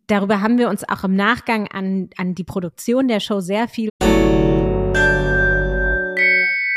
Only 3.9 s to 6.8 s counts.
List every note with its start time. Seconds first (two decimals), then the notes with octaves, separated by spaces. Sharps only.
4.01 G1 C2 F#3 A3 D5
4.95 D4 G6
6.17 B6 C#7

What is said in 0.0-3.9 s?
darüber haben wir uns auch im Nachgang an, an die Produktion der Show sehr viel